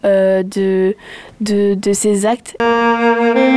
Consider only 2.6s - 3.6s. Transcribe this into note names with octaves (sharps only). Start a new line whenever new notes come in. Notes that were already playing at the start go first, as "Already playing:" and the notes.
Already playing: A#3
C4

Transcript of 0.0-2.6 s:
euh, de, de, de ses actes.